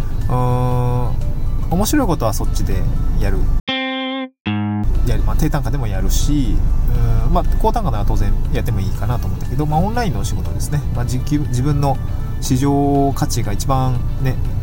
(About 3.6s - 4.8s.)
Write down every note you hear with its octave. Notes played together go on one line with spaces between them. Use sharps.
C4
G#2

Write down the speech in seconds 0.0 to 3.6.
うーん面白いことはそっちでやる